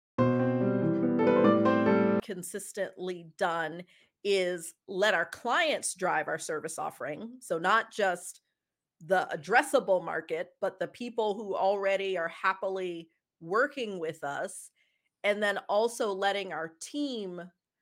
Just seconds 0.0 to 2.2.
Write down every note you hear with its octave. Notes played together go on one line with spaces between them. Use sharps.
B2 C5
C4
G3
E3
B3
A4
G3 B4
C5
A2 D5
C4 C5
G3 A4